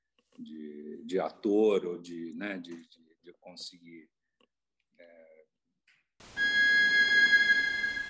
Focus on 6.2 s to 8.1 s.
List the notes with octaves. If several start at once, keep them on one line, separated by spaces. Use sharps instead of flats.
G#6 C7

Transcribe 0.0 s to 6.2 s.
de, de ator ou de, né? De, de, de conseguir é,